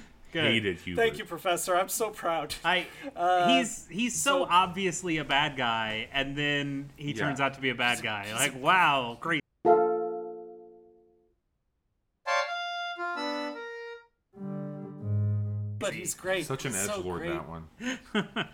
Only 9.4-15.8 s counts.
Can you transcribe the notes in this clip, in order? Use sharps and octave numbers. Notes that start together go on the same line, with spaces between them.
F4 A4 F5
C#5 D5 F5 G5 A5 C6
F5
F4
B3 D4 B5 E6
A#4
D3 G3
G#2